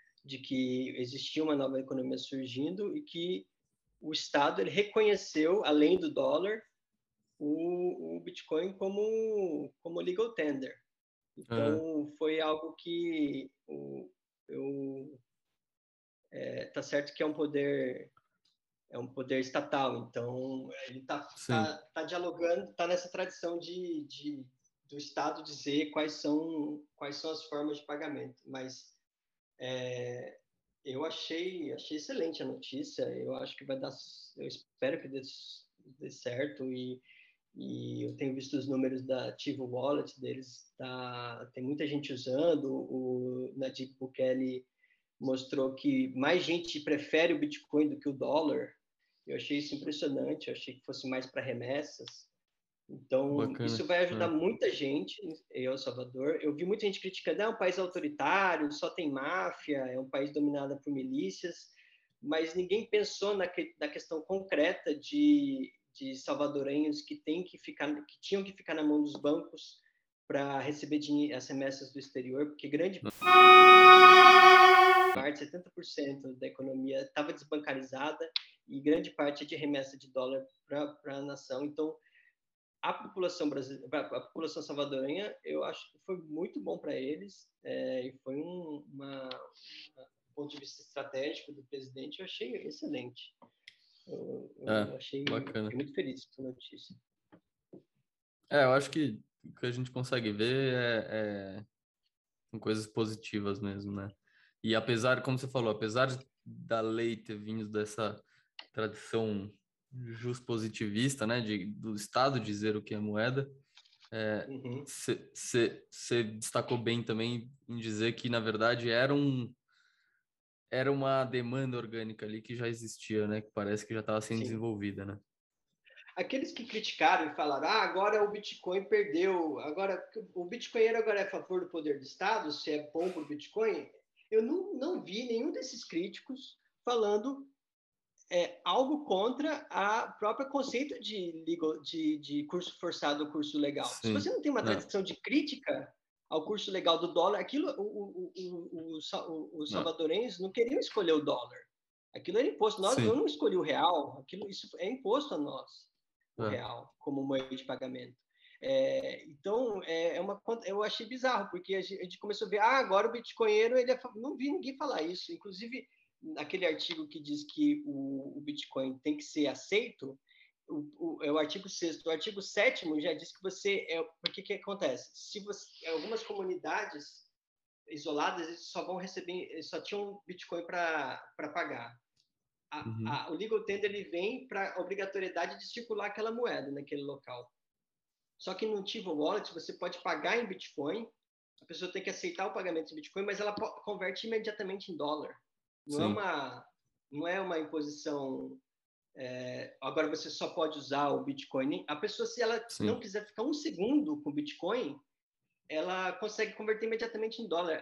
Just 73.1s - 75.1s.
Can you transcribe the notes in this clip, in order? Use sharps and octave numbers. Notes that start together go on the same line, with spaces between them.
F#4 D#6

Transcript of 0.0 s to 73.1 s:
de que existia uma nova economia surgindo e que o Estado ele reconheceu, além do dólar, o, o Bitcoin como, como legal tender. Então, uhum. foi algo que o, eu é, tá certo que é um poder é um poder estatal, então ele está tá, tá dialogando, está nessa tradição de, de, do Estado dizer quais são quais são as formas de pagamento, mas é, eu achei achei excelente a notícia, eu acho que vai dar, eu espero que dê, dê certo e e eu tenho visto os números da Tivo Wallet deles, tá, tem muita gente usando, o Najib Bukele mostrou que mais gente prefere o Bitcoin do que o dólar, eu achei isso impressionante, eu achei que fosse mais para remessas, então Bacana. isso vai ajudar é. muita gente em El Salvador, eu vi muita gente criticando, é um país autoritário, só tem máfia, é um país dominado por milícias, mas ninguém pensou na, que, na questão concreta de de salvadorenhos que tem que ficar, que tinham que ficar na mão dos bancos para receber dinheiro, as remessas do exterior, porque grande hum.